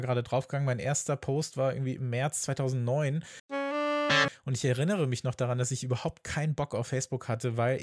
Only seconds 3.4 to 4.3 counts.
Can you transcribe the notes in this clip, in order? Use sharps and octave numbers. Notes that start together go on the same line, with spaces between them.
C#4
D4
D3 C#4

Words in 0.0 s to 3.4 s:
gerade draufgegangen. Mein erster Post war irgendwie im März 2009